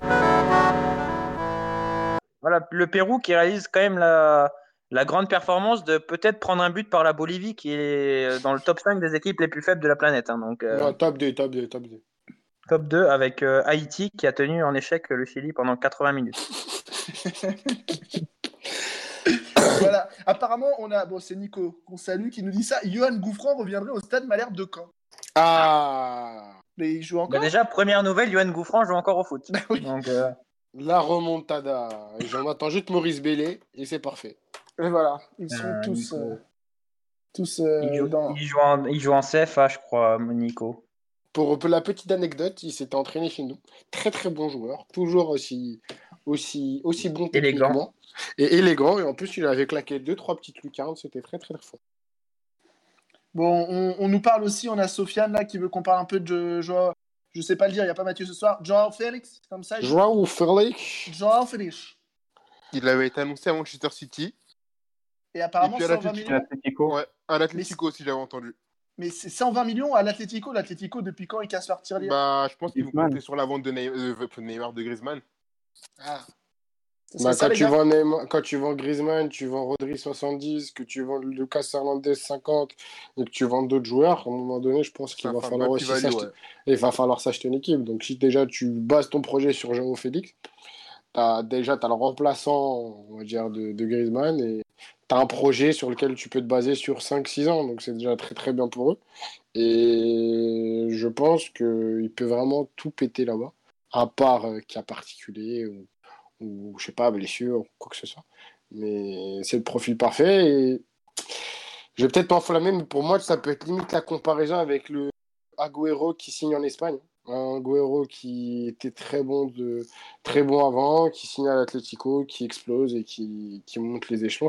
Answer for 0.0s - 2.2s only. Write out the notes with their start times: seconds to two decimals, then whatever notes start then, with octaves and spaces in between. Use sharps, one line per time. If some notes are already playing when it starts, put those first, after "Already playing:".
Already playing: E2 D3 F#3
0.10 B4
0.21 E4 A4
0.50 D4 F#4
0.96 D4
1.07 E4
1.36 A2 E3 E4